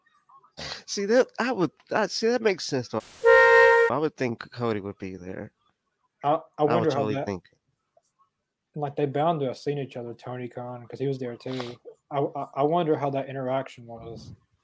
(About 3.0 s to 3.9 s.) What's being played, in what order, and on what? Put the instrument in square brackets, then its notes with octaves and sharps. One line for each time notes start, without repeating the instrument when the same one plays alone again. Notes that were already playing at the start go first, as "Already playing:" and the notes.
[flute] A#4 [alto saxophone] C5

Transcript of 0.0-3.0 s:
See that I would. I see that makes sense though.